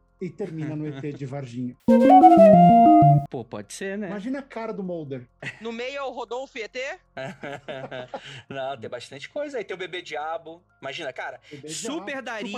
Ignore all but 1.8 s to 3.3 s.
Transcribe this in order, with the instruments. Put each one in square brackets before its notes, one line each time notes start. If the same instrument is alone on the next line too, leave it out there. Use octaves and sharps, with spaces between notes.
[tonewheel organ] A#3 [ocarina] C5
[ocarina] C5
[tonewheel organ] C#4 [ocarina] F#5
[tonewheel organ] E4 [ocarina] F#5
[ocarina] F5
[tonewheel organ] G3 [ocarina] E5
[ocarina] D#5
[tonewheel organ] F3 [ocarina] F5
[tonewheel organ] A#3
D#4
D3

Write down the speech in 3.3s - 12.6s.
Pô, pode ser, né? Imagina a cara do Mulder. No meio é o Rodolfo ET? Não, tem bastante coisa aí. Tem o Bebê Diabo. Imagina, cara, super daria...